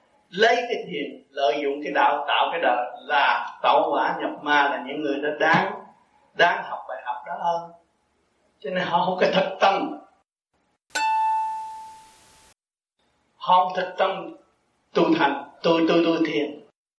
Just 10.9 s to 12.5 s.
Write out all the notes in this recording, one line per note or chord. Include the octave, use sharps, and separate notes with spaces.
A5 F#6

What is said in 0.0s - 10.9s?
lấy cái thiền, lợi dụng cái đạo, tạo cái đạo là tẩu quả nhập ma là những người đó đáng đáng học bài học đó hơn. Cho nên họ không có thật tâm